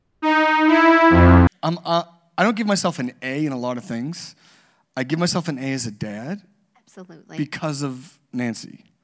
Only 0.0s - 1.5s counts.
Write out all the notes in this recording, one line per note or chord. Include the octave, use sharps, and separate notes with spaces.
D#4
E4
F2